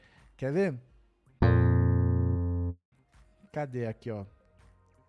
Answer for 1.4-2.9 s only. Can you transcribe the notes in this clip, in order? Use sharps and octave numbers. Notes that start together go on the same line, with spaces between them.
F2 A#2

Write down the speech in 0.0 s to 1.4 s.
Quer ver?